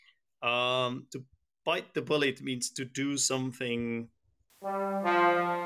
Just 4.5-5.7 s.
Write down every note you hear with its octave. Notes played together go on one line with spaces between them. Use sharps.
G3
F3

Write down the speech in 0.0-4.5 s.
um, to bite the bullet means to do something